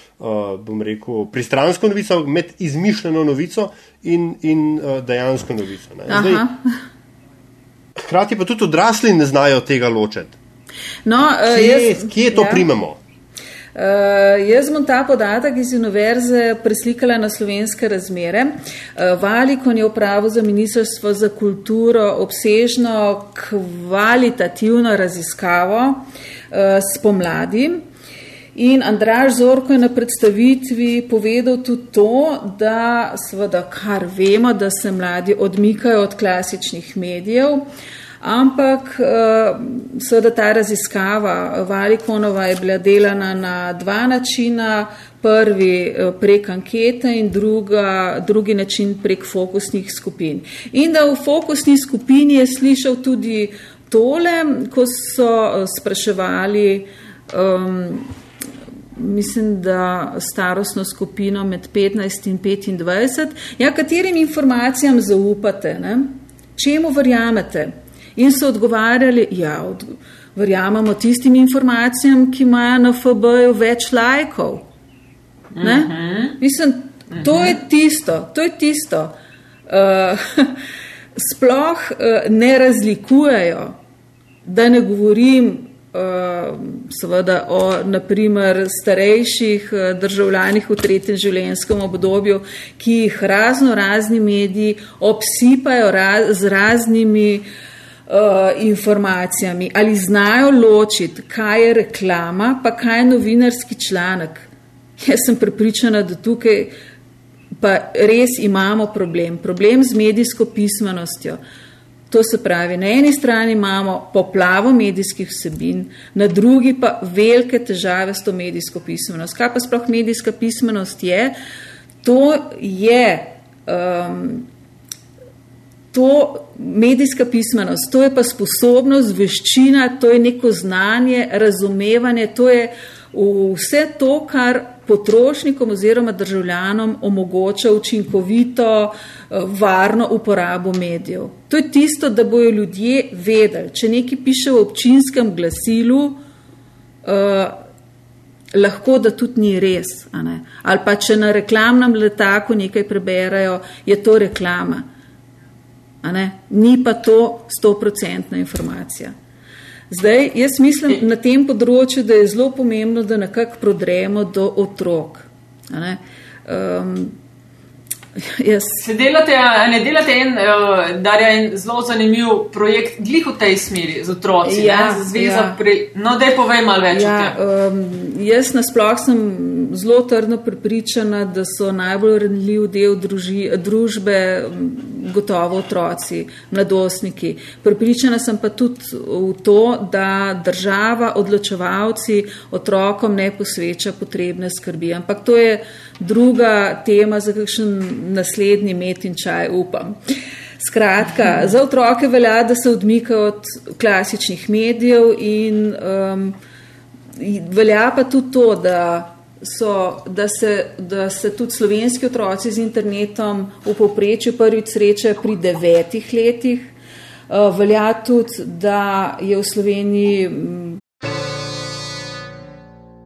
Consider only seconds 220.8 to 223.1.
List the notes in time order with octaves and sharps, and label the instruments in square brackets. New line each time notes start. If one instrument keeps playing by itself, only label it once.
[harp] A#1 C5 [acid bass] A#2 [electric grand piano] D3 C#5 E7 [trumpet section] B3